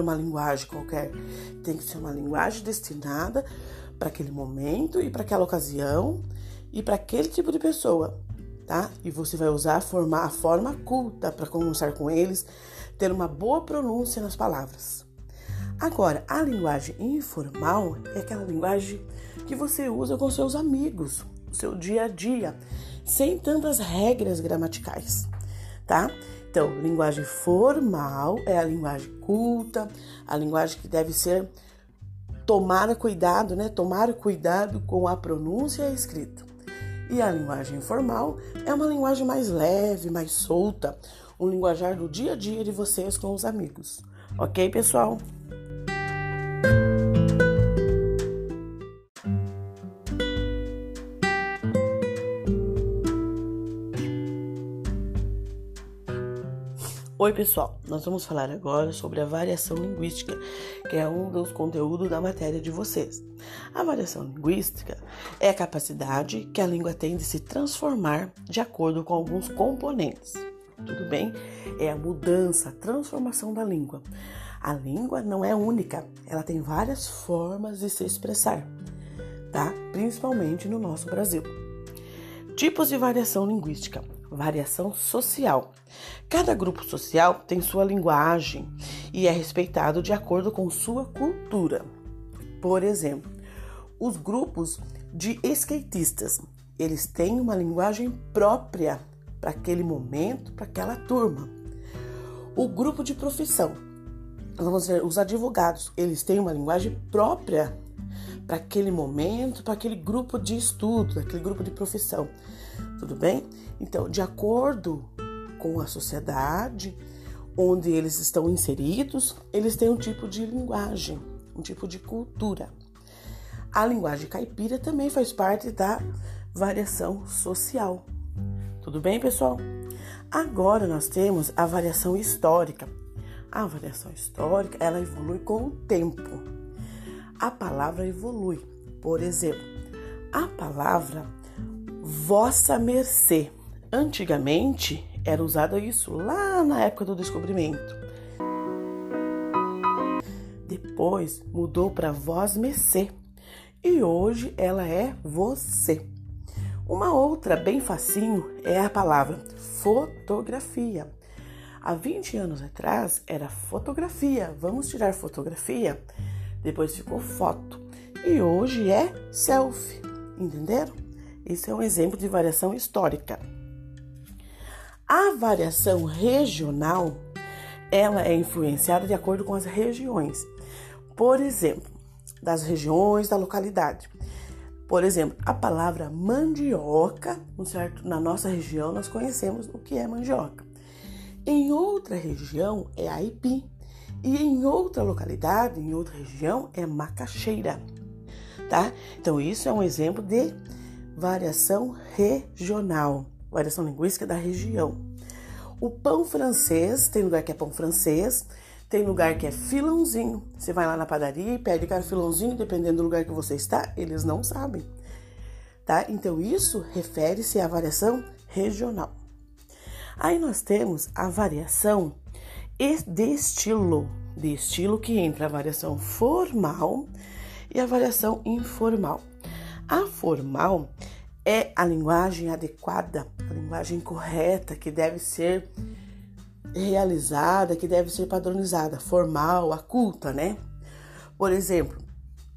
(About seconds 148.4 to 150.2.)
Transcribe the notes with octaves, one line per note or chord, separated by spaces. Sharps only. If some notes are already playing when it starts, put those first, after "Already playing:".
Already playing: F#3 B3 D#4 B5
F#3
B3 D#4
F#3 B5 D#6
B5 D#6
C4 D#4 C6